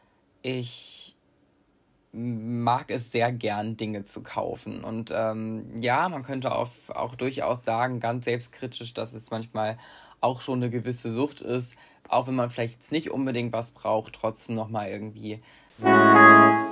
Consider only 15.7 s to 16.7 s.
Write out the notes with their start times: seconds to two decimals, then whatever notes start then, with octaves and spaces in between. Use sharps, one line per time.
15.82 A2 G#3 C#4 E4 F#4
16.14 G#4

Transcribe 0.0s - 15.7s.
Ich mag es sehr gern, Dinge zu kaufen. Und ähm, ja, man könnte auch, auch durchaus sagen, ganz selbstkritisch, dass es manchmal auch schon eine gewisse Sucht ist, auch wenn man vielleicht jetzt nicht unbedingt was braucht, trotzdem nochmal irgendwie